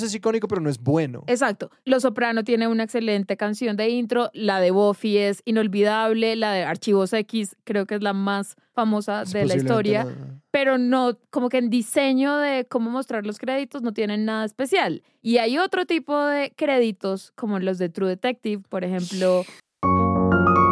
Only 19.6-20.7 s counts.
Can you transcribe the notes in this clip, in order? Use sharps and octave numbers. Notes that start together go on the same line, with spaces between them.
F#2 C#6
A#3
F#2
F3 F6
D#6
C#6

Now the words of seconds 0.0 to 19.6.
es icónico, pero no es bueno. Exacto. Los Soprano tiene una excelente canción de intro. La de Buffy es inolvidable. La de Archivos X creo que es la más famosa Es de la historia. no- Pero no, como que en diseño de cómo mostrar los créditos no tienen nada especial. Y hay otro tipo de créditos, como los de True Detective, por ejemplo,